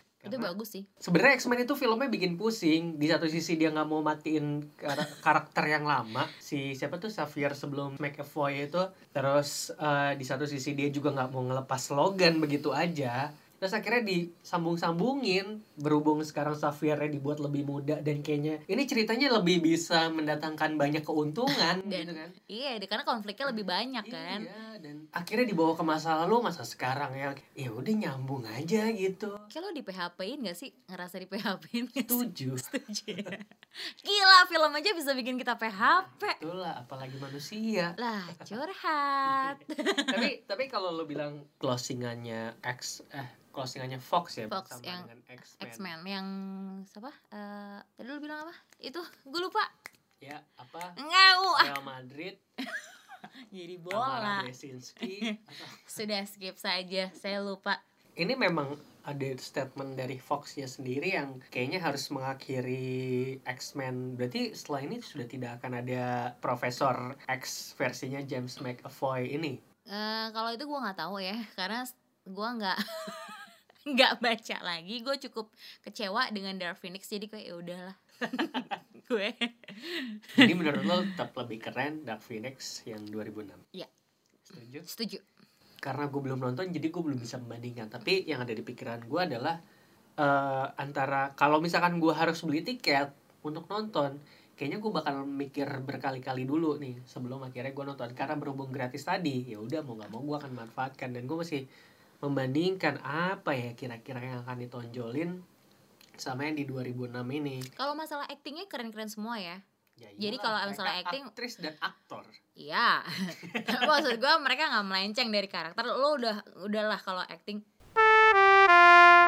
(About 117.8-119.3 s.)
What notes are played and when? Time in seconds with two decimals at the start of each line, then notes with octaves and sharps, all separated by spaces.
117.97 A4
118.33 G4
118.68 F4